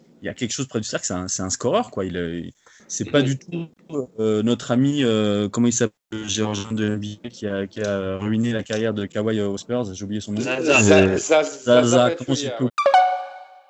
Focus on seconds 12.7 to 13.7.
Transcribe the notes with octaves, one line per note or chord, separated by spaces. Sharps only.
D6
C#5
F#5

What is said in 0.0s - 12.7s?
il a quelque chose près du cercle. C'est un, un scoreur, quoi. Il, c'est pas du tout euh, notre ami, euh, comment il s'appelle, le géorgien de NBA qui a, qui a ruiné la carrière de Kawhi aux Spurs. J'ai oublié son nom. Zaza. Zaza, Zaza, Zaza, Pachulia, comment j'ai pu ouais.